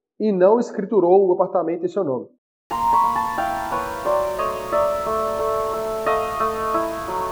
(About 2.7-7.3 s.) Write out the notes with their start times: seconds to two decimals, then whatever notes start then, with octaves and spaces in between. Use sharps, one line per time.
2.71 A#3 A#5 C6
2.93 B5 C#6
3.04 A#3
3.15 A5 B5
3.38 E4 F5 G5
3.71 A#3 B4 C#5
4.05 F#3 C5 D5
4.38 A3 C#5 D#5
4.72 F#3 D5 E5
5.06 A3
5.39 A3
5.73 A3
6.06 A3 D#5 F5
6.40 A3
6.74 E4
7.08 F#3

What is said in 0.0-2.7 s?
e não escriturou o apartamento em seu nome.